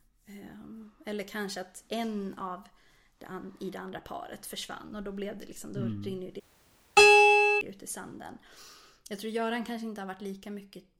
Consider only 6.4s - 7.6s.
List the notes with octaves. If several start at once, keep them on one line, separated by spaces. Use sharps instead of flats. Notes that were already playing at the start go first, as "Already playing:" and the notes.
G#4 G#5 E7